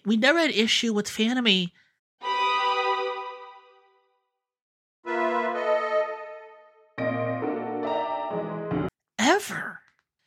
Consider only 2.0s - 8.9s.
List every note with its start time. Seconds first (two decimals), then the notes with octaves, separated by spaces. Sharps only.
2.24 G4 B4 G5 B5 D#6
5.06 A#3 F4 B4 E5
5.54 A4 D#5
6.98 A#2 C4 D#5 A#6 D7
7.41 A#3 D4 F#4 A4 A#4
7.83 D5 E5 G5 A#5
8.30 E3 G#3
8.71 D2 D3 F#3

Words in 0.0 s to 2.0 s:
We never had issue with Fanime